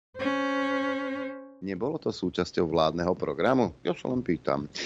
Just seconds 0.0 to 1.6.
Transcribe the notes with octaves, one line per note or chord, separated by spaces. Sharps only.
C#4 C5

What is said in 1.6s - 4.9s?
Nebolo to súčasťou vládneho programu? Ja sa len pýtam.